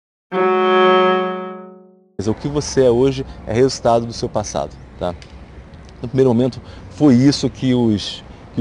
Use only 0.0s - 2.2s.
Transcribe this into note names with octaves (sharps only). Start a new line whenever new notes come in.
F#3 G#3